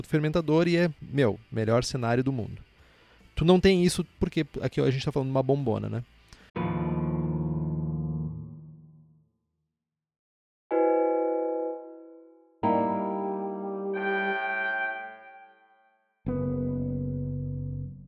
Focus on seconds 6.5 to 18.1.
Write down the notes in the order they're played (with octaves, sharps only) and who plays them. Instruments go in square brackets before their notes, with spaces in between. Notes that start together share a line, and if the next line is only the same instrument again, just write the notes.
[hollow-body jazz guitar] D#2 A2 F3 B4
[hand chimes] E4 F#4 B4 C5 D#5 G#5
[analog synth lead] G3 [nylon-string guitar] A#3 D#4 E4
[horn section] A2 G5
[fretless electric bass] F#1 B3